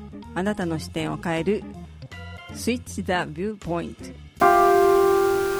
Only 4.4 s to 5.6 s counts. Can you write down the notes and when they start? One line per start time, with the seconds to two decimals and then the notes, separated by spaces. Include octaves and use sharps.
4.41 F4 G4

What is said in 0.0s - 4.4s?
あなたの視点を変えるスイッチ・ザ・ビューポイント